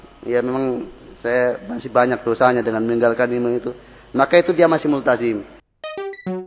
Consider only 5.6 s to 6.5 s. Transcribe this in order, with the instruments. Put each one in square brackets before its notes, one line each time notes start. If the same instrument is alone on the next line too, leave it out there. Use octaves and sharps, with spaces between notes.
[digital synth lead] D#5
G4
B6
F#3